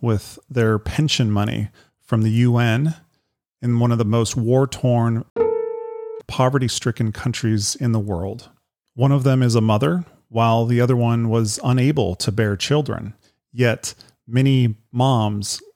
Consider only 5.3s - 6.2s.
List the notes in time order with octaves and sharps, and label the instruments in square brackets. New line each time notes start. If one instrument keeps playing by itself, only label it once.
[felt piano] A4 A#4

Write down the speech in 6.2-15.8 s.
poverty stricken countries in the world. One of them is a mother, while the other one was unable to bear children. Yet many moms